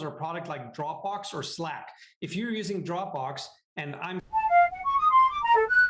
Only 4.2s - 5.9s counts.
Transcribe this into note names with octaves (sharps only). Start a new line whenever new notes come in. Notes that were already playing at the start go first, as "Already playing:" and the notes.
A5
F5
F#5
C#6
D#6
C6
D6
A#5
A4
F#6